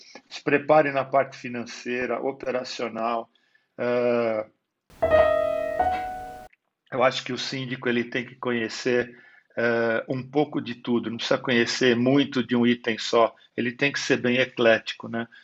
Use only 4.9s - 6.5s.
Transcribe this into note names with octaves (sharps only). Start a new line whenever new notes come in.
E5
D#5
E5
F#5